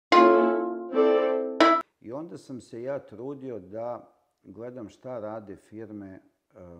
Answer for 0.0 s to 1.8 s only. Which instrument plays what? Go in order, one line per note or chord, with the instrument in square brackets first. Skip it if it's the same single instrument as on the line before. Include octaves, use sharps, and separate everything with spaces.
[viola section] A#3 C#4 E4 A4 [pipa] F4
[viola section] C4 E4 A4 D5
[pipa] E4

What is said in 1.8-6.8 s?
i onda sam se ja trudio da gledam šta rade firme uh,